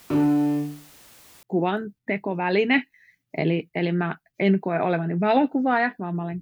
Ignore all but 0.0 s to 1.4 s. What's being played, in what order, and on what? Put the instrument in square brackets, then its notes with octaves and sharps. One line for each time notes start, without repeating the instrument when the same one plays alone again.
[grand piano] D3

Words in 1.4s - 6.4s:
kuvan tekoväline. Eli, eli mä en koe olevani valokuvaaja, vaan mä olen